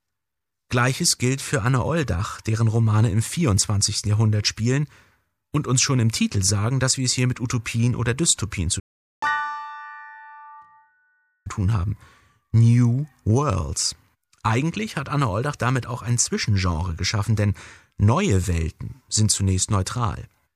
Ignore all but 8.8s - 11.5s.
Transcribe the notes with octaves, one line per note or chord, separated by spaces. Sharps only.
A5 D6 F#6 A#6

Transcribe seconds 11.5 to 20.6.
tun haben. New Worlds. Eigentlich hat Anne Oldach damit auch ein Zwischengenre geschaffen, denn neue Welten sind zunächst neutral.